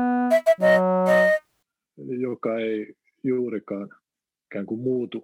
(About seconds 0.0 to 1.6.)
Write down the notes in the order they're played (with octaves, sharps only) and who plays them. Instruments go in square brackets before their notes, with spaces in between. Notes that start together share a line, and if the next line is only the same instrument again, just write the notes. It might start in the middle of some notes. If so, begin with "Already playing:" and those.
Already playing: [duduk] B3
[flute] E5
E5
[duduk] F#3 [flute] D#5
[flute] D#5